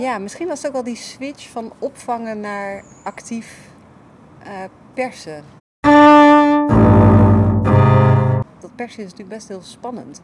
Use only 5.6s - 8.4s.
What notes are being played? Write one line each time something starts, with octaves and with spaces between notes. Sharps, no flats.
D4
A1 G2
G#2 C3